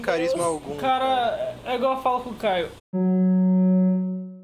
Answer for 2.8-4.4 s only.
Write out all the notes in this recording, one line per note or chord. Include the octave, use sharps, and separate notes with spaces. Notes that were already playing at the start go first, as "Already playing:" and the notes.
F#3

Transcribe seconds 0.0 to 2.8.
carisma algum. Cara, é igual eu falo com o Caio.